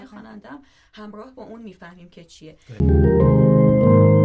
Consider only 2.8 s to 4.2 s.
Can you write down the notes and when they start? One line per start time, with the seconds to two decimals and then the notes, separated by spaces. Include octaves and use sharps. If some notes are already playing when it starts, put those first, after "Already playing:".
Already playing: D#2 C#3 F3 G#3
2.89 G4
3.04 A#4
3.20 C3 D#3 G#3 C5
3.81 G#2 D#3 A#3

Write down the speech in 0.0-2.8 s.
خوانندم همراه با اون می‌فهمیم که چیه.